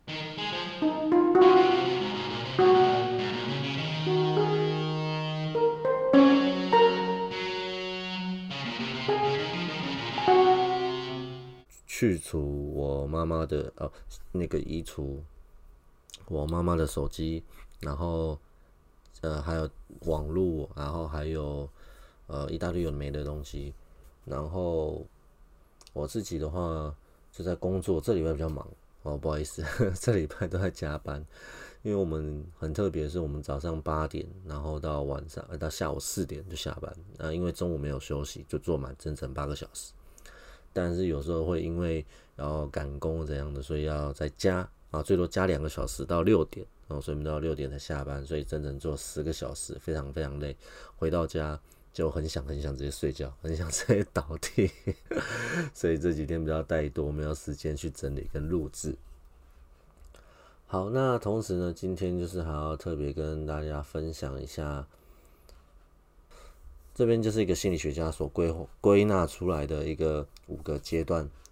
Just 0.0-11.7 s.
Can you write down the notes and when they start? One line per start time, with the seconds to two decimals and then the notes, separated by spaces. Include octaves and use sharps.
0.08 D#3
0.38 G#3
0.52 F3
0.82 D#4
1.12 F4
1.35 F#4
1.41 C#3 F4
1.56 C3
1.71 C3
1.85 C3
2.00 G#2
2.15 G#2
2.30 A#2
2.45 C3
2.59 G#2 F#4
2.74 A#2
2.81 C3
2.88 A#2
3.19 G#2
3.33 A#2
3.48 C#3
3.63 C#3
3.78 D#3
4.07 F#4
4.37 G#4
5.55 A#4
5.85 C5
6.13 F#3 C#4 C#5
6.73 A#4 A#5
7.32 F#3
8.50 C#3
8.65 A#2
8.80 C3
8.94 C3
9.08 G#4 G#5
9.24 C#3
9.39 D#3
9.53 F3
9.68 D#3
9.83 C#3
9.97 A#2
10.12 C3
10.18 G#5
10.28 F#4 F#5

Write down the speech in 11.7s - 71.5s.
去除我妈妈的哦，那个移除我妈妈的手机，然后呃还有网络，然后还有呃一大堆有没的东西，然后我自己的话就在工作，这礼拜比较忙哦，不好意思，这礼拜都在加班，因为我们很特别，是我们早上八点，然后到晚上到下午四点就下班，啊，因为中午没有休息，就做满整整八个小时。但是有时候会因为要赶工怎样的，所以要再加啊，最多加两个小时到六点，然后所以我们到六点才下班，所以整整做十个小时，非常非常累。回到家就很想很想直接睡觉，很想直接倒地。所以这几天比较怠惰，没有时间去整理跟录制。好，那同时呢，今天就是还要特别跟大家分享一下。这边就是一个心理学家所归归纳出来的一个五个阶段，